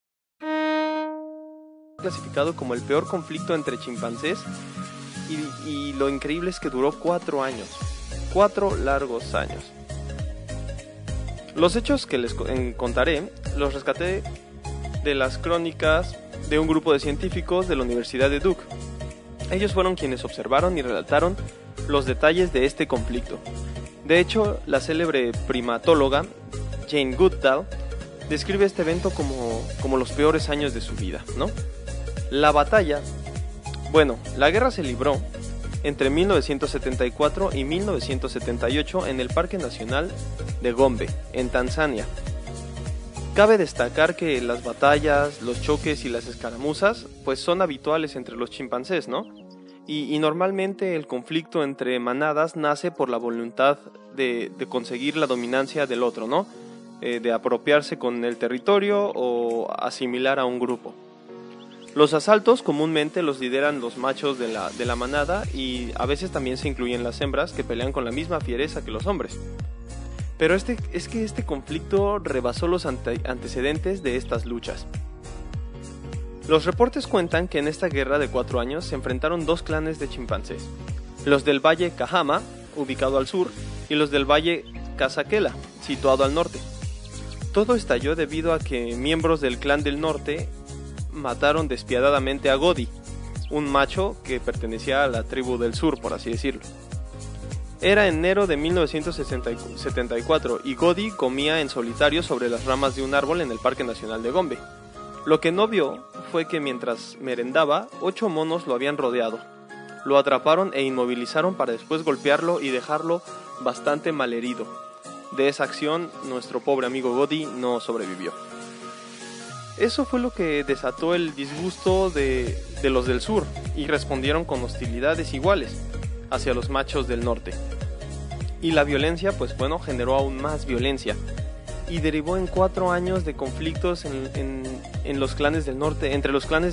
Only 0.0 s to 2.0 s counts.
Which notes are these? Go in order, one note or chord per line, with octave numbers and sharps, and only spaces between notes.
D#4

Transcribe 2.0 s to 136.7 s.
clasificado como el peor conflicto entre chimpancés y, y lo increíble es que duró cuatro años, cuatro largos años. Los hechos que les contaré los rescaté de las crónicas de un grupo de científicos de la Universidad de Duke. Ellos fueron quienes observaron y relataron los detalles de este conflicto. De hecho, la célebre primatóloga Jane Goodall describe este evento como, como los peores años de su vida, ¿no? La batalla, bueno, la guerra se libró entre 1974 y 1978 en el Parque Nacional de Gombe, en Tanzania. Cabe destacar que las batallas, los choques y las escaramuzas pues son habituales entre los chimpancés, ¿no? Y, normalmente el conflicto entre manadas nace por la voluntad de, de conseguir la dominancia del otro, ¿no? Eh, de apropiarse con el territorio o asimilar a un grupo. Los asaltos comúnmente los lideran los machos de la, de la manada y a veces también se incluyen las hembras que pelean con la misma fiereza que los hombres. Pero este, es que este conflicto rebasó los ante- antecedentes de estas luchas. Los reportes cuentan que en esta guerra de cuatro años se enfrentaron dos clanes de chimpancés, los del Valle Cajama, ubicado al sur, y los del Valle Casaquela, situado al norte. Todo estalló debido a que miembros del clan del norte mataron despiadadamente a Godi, un macho que pertenecía a la tribu del sur, por así decirlo. Era enero de 1974 y Godi comía en solitario sobre las ramas de un árbol en el Parque Nacional de Gombe. Lo que no vio fue que mientras merendaba, ocho monos lo habían rodeado. Lo atraparon e inmovilizaron para después golpearlo y dejarlo bastante malherido. De esa acción, nuestro pobre amigo Godi no sobrevivió. Eso fue lo que desató el disgusto de, de los del sur y respondieron con hostilidades iguales hacia los machos del norte. Y la violencia, pues bueno, generó aún más violencia y derivó en cuatro años de conflictos en, los clanes del norte, entre los clanes